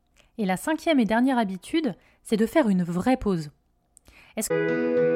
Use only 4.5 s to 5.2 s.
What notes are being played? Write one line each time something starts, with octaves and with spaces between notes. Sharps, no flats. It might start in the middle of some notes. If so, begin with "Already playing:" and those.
Already playing: E3 G#4 B4
B3
E3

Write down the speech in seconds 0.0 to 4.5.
Et la cinquième et dernière habitude, c'est de faire une vraie pause. Est-ce